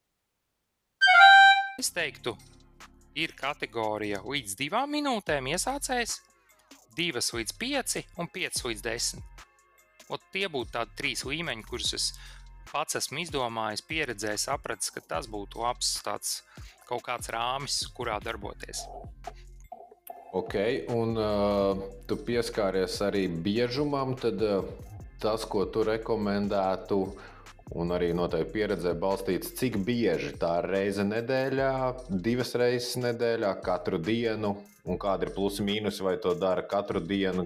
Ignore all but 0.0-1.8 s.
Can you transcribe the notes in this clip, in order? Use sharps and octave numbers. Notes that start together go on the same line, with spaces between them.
G6
F#5
F5
G5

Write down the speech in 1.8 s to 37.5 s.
Es teiktu, ir kategorija līdz divām minūtēm iesācējs, divas līdz pieci un pieci līdz desmit. Ot, tie būtu tādi trīs līmeņi, kurus es pats esmu izdomājis, pieredzējis, sapratis, ka tas būtu labs tāds kaut kāds rāmis, kurā darboties. Ok, un uh, tu pieskāries arī biežumam, tad uh, tas, ko tu rekomendētu, uh, Un arī noteikti pieredzē balstīts, cik bieži tā ir reize nedēļā, divas reizes nedēļā, katru dienu, un kāda ir plusi mīnus, vai to dara katru dienu,